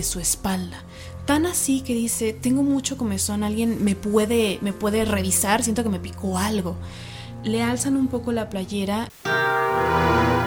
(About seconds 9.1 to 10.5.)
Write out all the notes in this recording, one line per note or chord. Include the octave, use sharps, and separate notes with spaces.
C3 G4 A#4
E2 A#2 B4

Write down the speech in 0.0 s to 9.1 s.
su espalda. Tan así que dice, tengo mucho comezón, alguien me puede, me puede revisar, siento que me picó algo. Le alzan un poco la playera